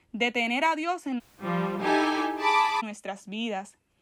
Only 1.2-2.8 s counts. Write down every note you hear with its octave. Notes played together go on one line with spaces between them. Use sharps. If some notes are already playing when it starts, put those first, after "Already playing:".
F3 G3
D#4 E4 G4 A4 G#5
G#4 A5 B5 D6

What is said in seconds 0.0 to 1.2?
de tener a Dios en